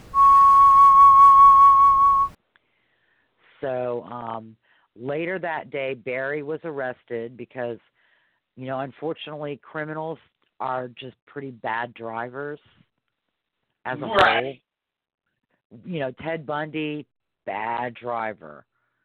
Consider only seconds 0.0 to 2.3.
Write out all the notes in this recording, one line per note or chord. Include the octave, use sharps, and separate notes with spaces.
C#6